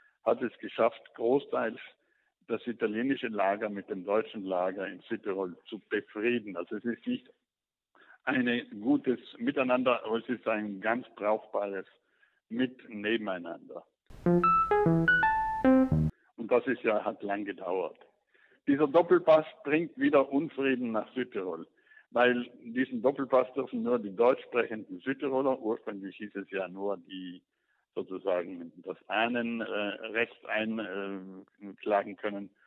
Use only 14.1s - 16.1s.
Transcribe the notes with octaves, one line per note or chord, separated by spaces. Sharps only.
F3
E6
G#4
E3
F#6
A5
C4
D#2